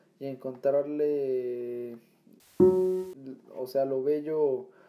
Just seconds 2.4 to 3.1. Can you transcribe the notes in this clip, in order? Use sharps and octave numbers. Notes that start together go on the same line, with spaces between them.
F#3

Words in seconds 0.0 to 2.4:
y encontrarle,